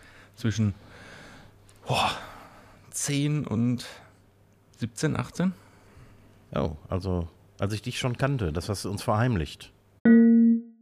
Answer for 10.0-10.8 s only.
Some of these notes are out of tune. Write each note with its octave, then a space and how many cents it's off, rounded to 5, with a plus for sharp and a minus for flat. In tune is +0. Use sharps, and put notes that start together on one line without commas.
A#3 -20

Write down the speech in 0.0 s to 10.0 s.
Zwischen boah, 10 und 17, 18. Oh, also als ich dich schon kannte, das hast du uns verheimlicht.